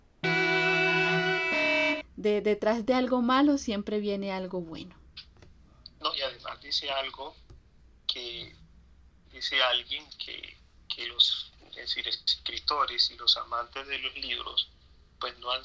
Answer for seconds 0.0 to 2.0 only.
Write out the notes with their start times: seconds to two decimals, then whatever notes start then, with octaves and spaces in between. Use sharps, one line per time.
0.24 E3 E4 F#4
1.53 D4 D#5